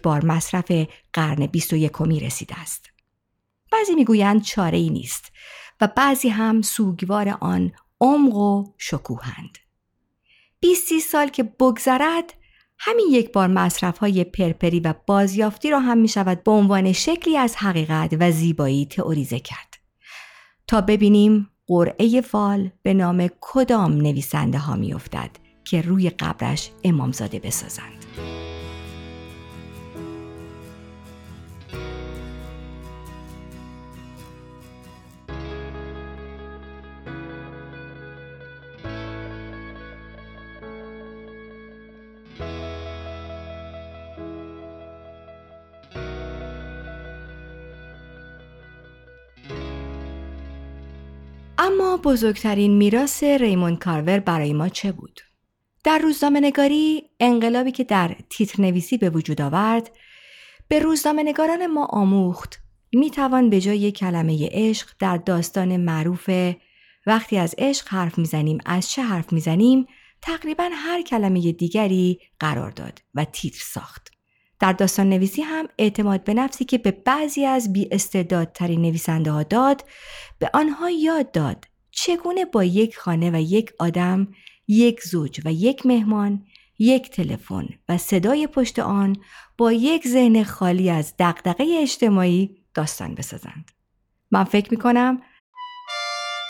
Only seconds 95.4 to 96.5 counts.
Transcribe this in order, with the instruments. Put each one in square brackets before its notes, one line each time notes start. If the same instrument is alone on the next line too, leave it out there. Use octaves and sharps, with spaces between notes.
[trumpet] B5
[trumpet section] D5 F5 [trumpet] D6